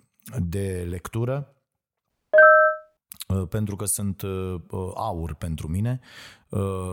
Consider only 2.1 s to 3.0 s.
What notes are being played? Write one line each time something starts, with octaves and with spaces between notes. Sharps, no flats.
D#5 E6 G6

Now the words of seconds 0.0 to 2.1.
de lectură